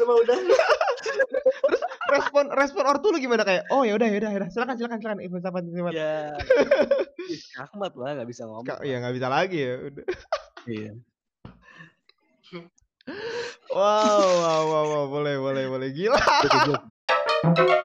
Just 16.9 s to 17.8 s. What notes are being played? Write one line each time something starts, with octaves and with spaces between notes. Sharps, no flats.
C5 D5 E5 G#5 A#5
A#4 D5 D#5
E3 F3
F#4 C5 E5 E6
D#5 F5 C#6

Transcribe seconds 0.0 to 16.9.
mah udah. Respon respon ortu lu gimana kayak? Oh ya udah ya udah ya udah. Silakan silakan silakan. Ibnu Safat Ibnu Safat. Ya. Lah nggak bisa ngomong. Ka- Ya nggak bisa lagi ya. Udah. Iya. Wow, wow, wow, wow, boleh, boleh, boleh. Gila.